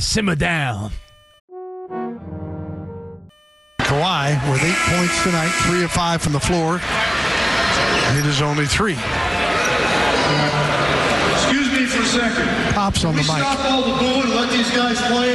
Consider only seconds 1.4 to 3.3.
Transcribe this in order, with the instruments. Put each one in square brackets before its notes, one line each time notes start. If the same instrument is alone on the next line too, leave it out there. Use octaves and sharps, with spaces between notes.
[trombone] F#4
[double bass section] E3 A#3 [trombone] F#4
[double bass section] G1 F2 G3 [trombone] D#3
[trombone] A#4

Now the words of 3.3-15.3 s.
Kawhi with eight points tonight, three of five from the floor. And it is only three. Second. Pops on we the mic. Stop all the booing. Let these guys play.